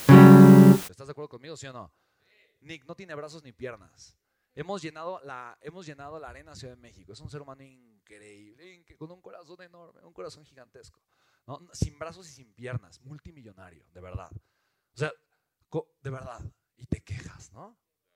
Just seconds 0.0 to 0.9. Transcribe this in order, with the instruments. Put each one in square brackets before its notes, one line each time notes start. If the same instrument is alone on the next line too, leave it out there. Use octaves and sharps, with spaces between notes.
[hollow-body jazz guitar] C#3 F#3 G3